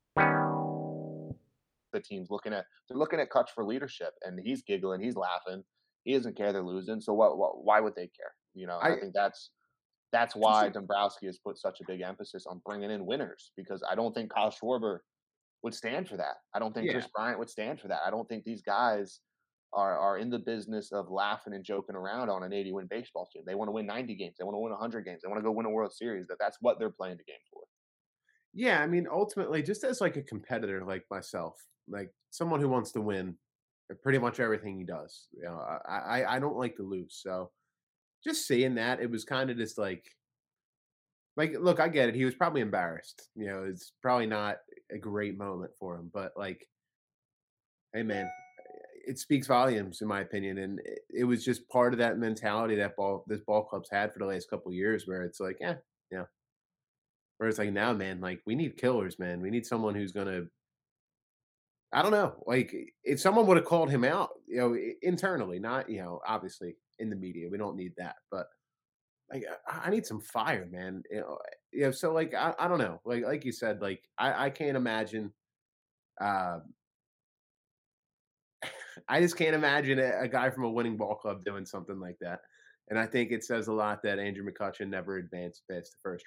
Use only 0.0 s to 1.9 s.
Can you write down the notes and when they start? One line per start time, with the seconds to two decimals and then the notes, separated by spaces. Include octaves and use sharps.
0.17 D#3 G3 B3 C#4